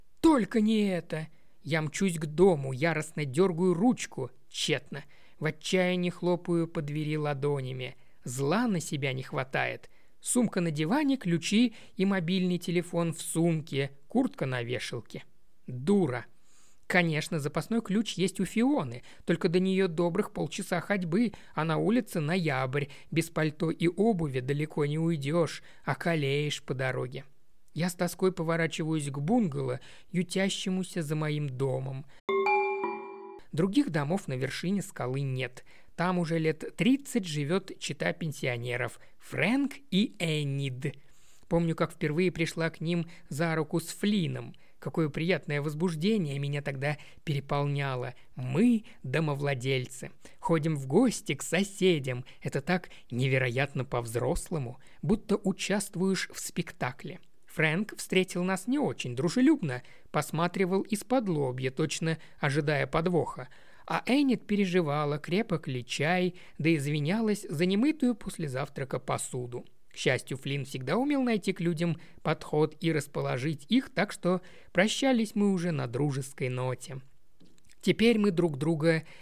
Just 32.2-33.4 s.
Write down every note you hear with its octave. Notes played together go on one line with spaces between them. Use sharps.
G4
G#5
F4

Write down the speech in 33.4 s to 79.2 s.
Других домов на вершине скалы нет. Там уже лет 30 живет чита пенсионеров– Фрэнк и Эннид. Помню, как впервые пришла к ним за руку с Флином. Какое приятное возбуждение меня тогда переполняло. Мы– домовладельцы. Ходим в гости к соседям. Это так невероятно по-взрослому, будто участвуешь в спектакле. Фрэнк встретил нас не очень дружелюбно, посматривал из-под лобья, точно ожидая подвоха– а Эннет переживала, крепок ли чай, да извинялась за немытую после завтрака посуду. К счастью, Флинн всегда умел найти к людям подход и расположить их, так что прощались мы уже на дружеской ноте. Теперь мы друг друга